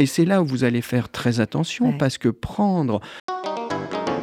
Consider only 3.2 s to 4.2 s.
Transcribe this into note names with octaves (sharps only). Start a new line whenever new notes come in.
F#4
G3 D#4
A#3
G1 G2 E4 G#5
F#2 G#3 D#4
E2 A2 D3 F3 C#4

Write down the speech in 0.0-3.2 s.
Et c'est là où vous allez faire très attention parce que prendre